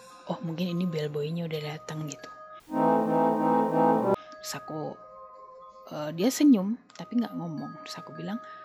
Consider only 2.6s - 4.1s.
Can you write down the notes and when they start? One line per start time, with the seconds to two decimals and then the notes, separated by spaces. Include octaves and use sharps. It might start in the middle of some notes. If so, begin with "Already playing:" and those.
2.70 E3 A3 C4 D#4
3.02 E3 A3 C4 D#4
3.35 E3 A3 C4 D#4
3.65 E3 A3 C4 D#4
3.98 B2 G3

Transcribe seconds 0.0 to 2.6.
oh mungkin ini bellboynya udah datang gitu.